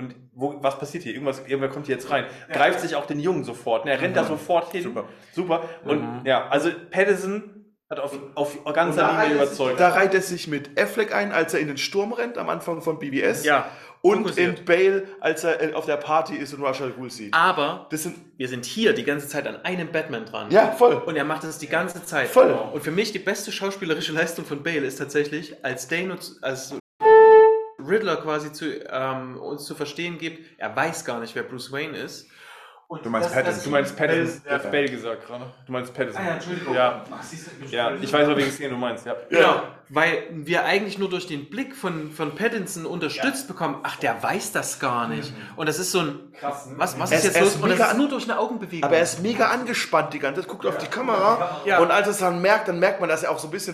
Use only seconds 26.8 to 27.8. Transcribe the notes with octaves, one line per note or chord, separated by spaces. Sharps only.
A4